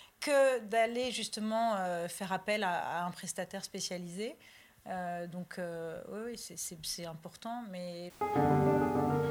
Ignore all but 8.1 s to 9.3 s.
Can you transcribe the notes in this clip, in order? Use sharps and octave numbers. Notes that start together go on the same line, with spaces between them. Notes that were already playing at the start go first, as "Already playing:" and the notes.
G#4
D3
G3
D4
G#4
D3
A#4